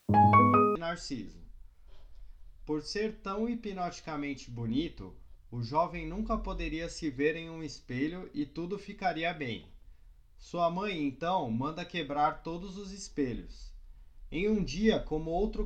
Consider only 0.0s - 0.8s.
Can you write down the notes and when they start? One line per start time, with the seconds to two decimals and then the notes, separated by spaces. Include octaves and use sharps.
0.09 G#2
0.14 G#5
0.23 G#2
0.33 C#6
0.39 B3
0.53 G#3 D#6